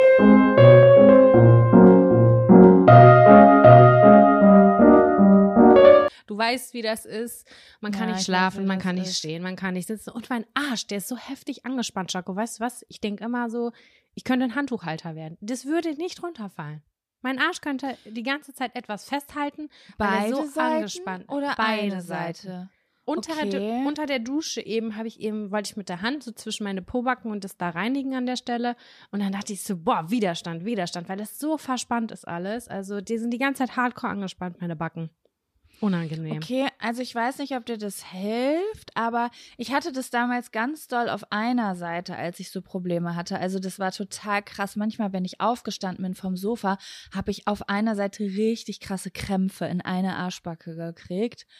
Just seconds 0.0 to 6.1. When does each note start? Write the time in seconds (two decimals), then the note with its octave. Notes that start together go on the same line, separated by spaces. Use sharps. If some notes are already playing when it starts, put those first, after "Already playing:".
Already playing: C5
0.18 G#3 C4
0.57 B2 C#5
0.83 C#5
0.96 G#3 C4
1.09 C5
1.34 A#2
1.72 F#3 A#3 C#4
2.10 A#2
2.49 F#3 A#3 C#4
2.87 B2 D#5 F5
3.26 G#3 C#4
3.64 B2 D#5 F5
4.03 G#3 C#4
4.41 G3
4.79 A#3 D4 F#4
5.18 G3
5.56 A#3 D4 F#4
5.76 C#5
5.85 D5